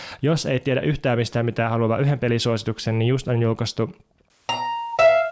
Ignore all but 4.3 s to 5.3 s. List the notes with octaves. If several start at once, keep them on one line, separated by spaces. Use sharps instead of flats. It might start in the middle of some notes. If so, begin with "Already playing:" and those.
A#5
E5 F5